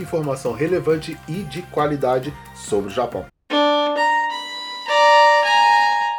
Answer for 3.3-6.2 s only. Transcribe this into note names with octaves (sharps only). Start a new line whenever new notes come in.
D4
A#5
B5
D5 A#5
G#5 A#5